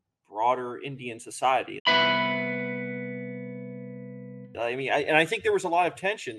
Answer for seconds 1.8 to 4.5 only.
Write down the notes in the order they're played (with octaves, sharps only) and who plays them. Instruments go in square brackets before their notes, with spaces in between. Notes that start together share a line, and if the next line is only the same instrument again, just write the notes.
[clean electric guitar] C2 B3 B4 E5 B5